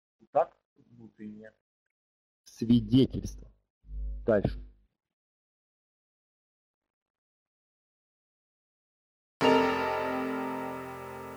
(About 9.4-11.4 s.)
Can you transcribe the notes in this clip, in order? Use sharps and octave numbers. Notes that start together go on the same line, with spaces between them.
F1 C3 A4 A#4 D#5 F7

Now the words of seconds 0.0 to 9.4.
Итак, внутреннее свидетельство. Дальше.